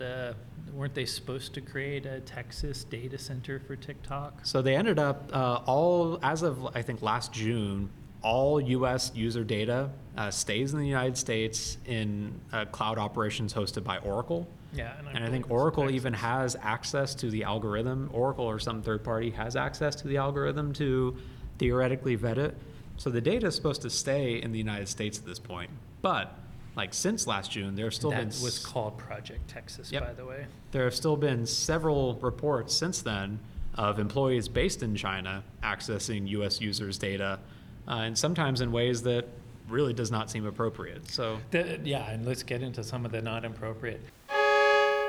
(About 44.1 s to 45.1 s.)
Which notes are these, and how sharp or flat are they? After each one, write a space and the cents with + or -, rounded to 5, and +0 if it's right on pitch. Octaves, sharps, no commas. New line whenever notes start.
G#4 +10 C#5 +30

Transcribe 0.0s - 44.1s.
Uh, weren't they supposed to create a Texas data center for TikTok? So they ended up uh, all as of I think last June, all U.S. user data uh, stays in the United States in uh, cloud operations hosted by Oracle. Yeah, And I think Oracle even has access to the algorithm. Oracle or some third party has access to the algorithm to theoretically vet it. So the data is supposed to stay in the United States at this point. But like since last June, there's still that been was called Project Texas, Yep. by the way. there have still been several reports since then of employees based in China accessing U.S. users' data, uh, and sometimes in ways that really does not seem appropriate. So The, yeah, and let's get into some of the not appropriate.